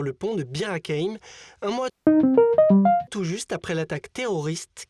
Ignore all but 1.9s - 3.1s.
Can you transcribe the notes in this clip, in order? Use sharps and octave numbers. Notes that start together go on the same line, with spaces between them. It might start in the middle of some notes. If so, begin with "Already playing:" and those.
D#4
C4
A#4
D#5
G3
F5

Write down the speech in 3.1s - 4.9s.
tout juste après l'attaque terroriste